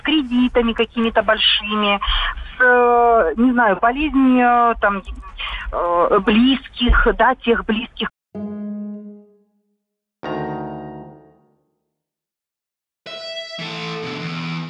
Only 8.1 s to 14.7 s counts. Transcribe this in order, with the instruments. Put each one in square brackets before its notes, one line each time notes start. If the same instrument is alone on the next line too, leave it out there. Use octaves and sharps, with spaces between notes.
[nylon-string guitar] G#3
[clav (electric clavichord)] D2 D#3 A#5
[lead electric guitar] E5
E3 A4
B2 D3
E2